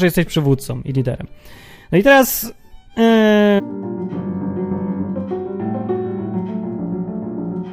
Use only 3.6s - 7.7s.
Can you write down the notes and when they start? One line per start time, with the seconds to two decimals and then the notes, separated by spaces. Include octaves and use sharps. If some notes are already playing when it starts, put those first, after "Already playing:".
Already playing: A#2 A#3 D4
3.68 G3
3.83 A#2
3.98 F#3
4.12 G1
4.27 F#2
4.41 G1
4.56 F#3
4.71 G1
4.87 F#2
5.00 G1
5.16 C4
5.31 F#4
5.45 G3
5.60 A2
5.74 C4
5.89 F#4
6.04 G3
6.19 A2
6.34 F#3
6.48 A3
6.63 A#2
6.78 A#1
6.92 F#3
7.07 A3
7.22 A#2
7.38 A#1
7.51 F#3